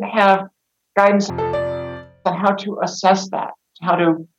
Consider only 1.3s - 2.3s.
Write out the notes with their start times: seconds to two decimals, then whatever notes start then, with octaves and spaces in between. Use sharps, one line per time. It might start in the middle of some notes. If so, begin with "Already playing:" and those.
Already playing: F2 C3 F3
1.38 A4
1.53 D5